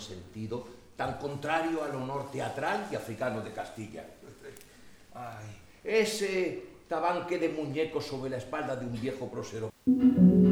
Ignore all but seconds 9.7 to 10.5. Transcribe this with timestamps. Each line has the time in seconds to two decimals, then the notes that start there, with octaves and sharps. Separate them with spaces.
9.87 B3
10.02 B3
10.17 F#3
10.31 G#3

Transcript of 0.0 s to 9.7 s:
sentido tan contrario al honor teatral y africano de Castilla. Ay, ese tabanque de muñecos sobre la espalda de un viejo prosero